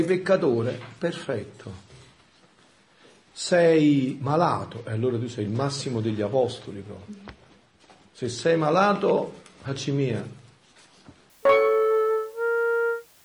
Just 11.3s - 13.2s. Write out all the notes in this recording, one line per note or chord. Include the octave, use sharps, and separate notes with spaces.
A4 C#5 C#6
A#4